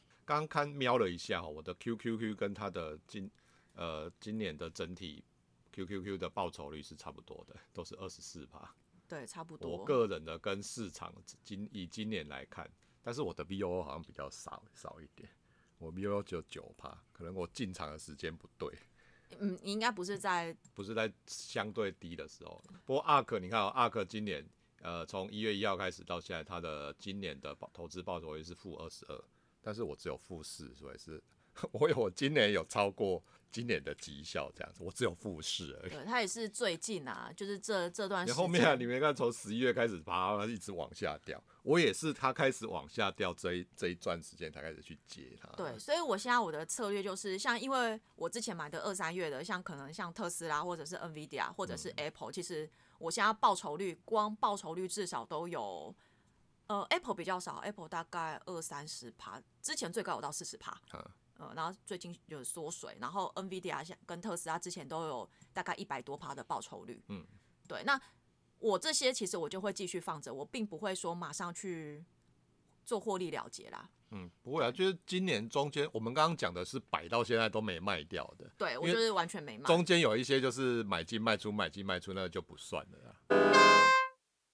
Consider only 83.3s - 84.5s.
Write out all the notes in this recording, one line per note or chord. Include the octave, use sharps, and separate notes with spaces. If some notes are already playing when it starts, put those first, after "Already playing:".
Already playing: G2 E3 G#3 B3
C5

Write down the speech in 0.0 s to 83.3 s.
刚看瞄了一下哦，我的 QQQ 跟它的今 呃今年的整体 QQQ 的报酬率是差不多的，都是二十四趴。对，差不多我多。个人的跟市场今以今年来看，但是我的 VO 好像比较少少一点，我 VO 只有九趴，可能我进场的时间不对，嗯，你应该不是在不是在相对低的时候。不过 ARK 你看哦，ARK 今年 呃从一月一号开始到现在，它的今年的报投资报酬率是负二十二，但是我只有负四，所以是我有我今年有超过今年的绩效这样子，我只有复试而已。对，它也是最近啊，就是这这段时间。然后面啊，你没看从十一月开始爬，它一直往下掉。我也是，它开始往下掉这一这一段时间才开始去接它。对，所以我现在我的策略就是，像因为我之前买的二三月的，像可能像特斯拉或者是 NVIDIA 或者是 Apple，、其实我现在报酬率光报酬率至少都有，呃，Apple 比较少，Apple 大概二三十趴，之前最高有到四十趴，嗯 呃，然后最近有缩水，然后 NVIDIA 像跟特斯拉之前都有大概一百多趴的报酬率，嗯，对，那我这些其实我就会继续放着，我并不会说马上去做获利了结啦。嗯，不会啊，就是今年中间我们刚刚讲的是摆到现在都没卖掉的，对我就是完全没卖。中间有一些就是买进卖出买进卖出，那个就不算了啦。